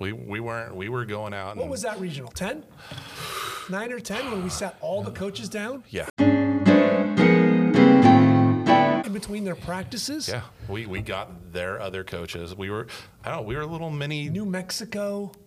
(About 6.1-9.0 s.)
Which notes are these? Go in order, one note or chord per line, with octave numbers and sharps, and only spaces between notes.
G#2 C#4 D4
G#3 A3 C#4 D4 B4 C5
F3 G#3 B3 D#4 A#4 F#5
C#3 G3 A#3 C4 B4
A2 D#3 A3 C4 F4 G5
D3 A3 B3 E4 D5 G5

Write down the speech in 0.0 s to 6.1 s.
We we weren't. We were going out. What was that regional? 10? 9 or 10 when we sat all the coaches down Yeah.